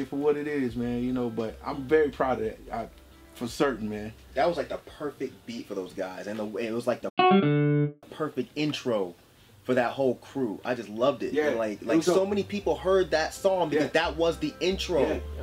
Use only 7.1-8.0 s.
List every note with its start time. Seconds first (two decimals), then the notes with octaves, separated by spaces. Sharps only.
7.19 F#4
7.31 G3
7.43 D3